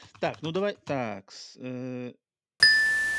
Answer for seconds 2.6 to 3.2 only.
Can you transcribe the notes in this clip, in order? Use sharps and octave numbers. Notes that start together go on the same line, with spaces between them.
A6